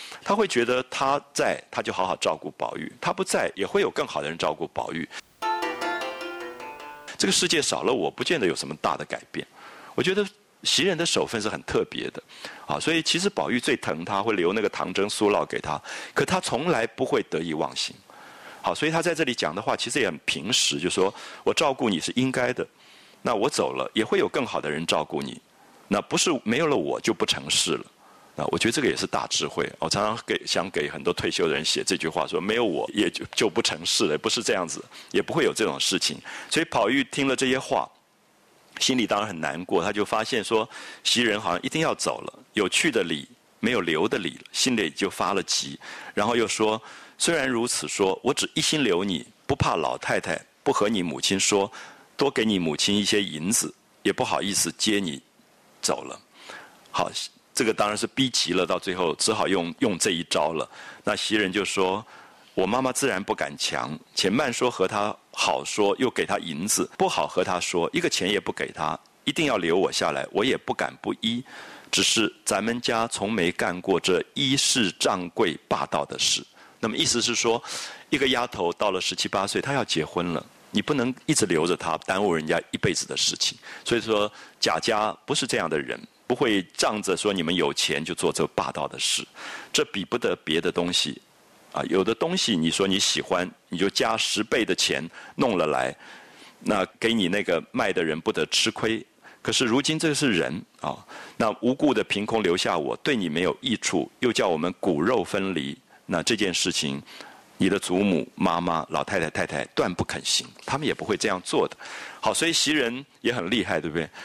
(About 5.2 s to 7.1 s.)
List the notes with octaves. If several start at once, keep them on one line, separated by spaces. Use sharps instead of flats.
F4 A4
B2 G4
A3 F4
C4 G4
F4
B2
D3
D3